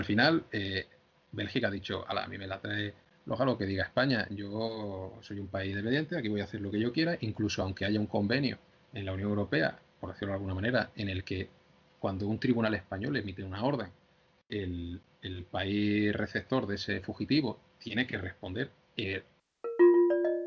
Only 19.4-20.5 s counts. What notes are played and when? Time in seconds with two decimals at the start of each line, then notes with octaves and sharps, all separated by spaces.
19.64 A#4
19.79 F4
19.94 F4
20.10 D5
20.25 D#5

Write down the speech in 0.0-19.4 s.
al final eh, Bélgica ha dicho, a mí me la trae lo que diga España, yo soy un país dependiente, aquí voy a hacer lo que yo quiera, incluso aunque haya un convenio en la Unión Europea, por decirlo de alguna manera, en el que cuando un tribunal español emite una orden, el, país receptor de ese fugitivo tiene que responder eh,